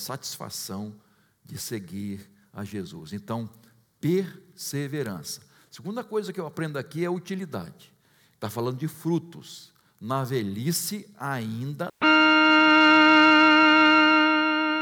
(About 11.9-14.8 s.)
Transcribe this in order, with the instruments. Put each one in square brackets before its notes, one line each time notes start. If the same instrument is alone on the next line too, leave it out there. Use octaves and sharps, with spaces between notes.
[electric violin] D#4 F6